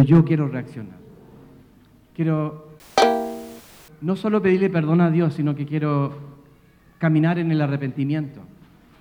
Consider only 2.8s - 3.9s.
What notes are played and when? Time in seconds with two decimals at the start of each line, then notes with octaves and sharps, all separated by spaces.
2.98 A#3 E4 G4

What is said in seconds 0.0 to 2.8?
yo quiero reaccionar. Quiero